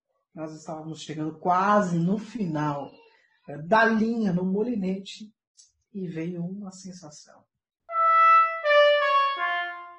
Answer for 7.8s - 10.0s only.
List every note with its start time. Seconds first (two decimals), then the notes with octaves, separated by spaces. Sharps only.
7.90 E5
8.64 D5
9.01 C#5
9.37 F4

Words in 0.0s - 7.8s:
nós estávamos chegando quase no final da linha no molinete e veio uma sensação.